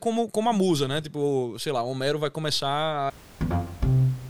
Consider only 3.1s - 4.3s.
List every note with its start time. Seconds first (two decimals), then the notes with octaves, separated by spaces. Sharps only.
3.41 E2
3.50 F2
3.82 C3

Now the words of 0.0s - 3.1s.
como, como a musa, né? Tipo, sei lá, Homero vai começar